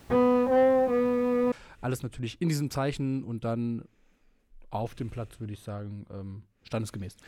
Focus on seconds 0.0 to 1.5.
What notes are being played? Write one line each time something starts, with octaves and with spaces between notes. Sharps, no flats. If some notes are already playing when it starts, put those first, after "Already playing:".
B3
C4
B3